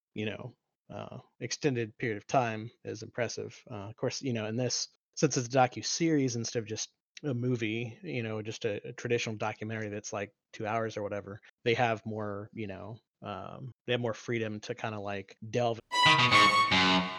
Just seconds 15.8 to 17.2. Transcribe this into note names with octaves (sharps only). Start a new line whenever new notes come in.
B5
D#3
B2
G#2 C#6
F#2